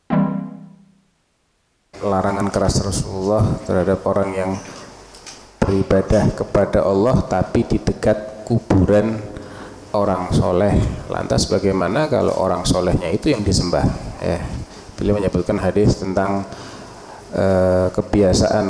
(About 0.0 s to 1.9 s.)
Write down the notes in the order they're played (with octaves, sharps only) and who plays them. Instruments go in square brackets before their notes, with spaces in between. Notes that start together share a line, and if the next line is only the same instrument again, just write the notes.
[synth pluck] E3 G3 G#3 A#3 C4